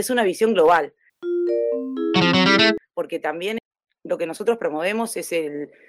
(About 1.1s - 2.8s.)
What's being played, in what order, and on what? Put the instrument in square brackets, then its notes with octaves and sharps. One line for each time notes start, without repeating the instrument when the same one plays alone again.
[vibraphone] F4
A#4 D5
C4
E4 G#4
[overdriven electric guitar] F#3
[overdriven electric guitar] F3 [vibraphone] C4
[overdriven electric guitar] F#3
[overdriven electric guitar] G3 [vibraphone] E4 G#4
[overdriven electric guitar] A3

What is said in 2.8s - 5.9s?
porque también lo que nosotros promovemos es, el,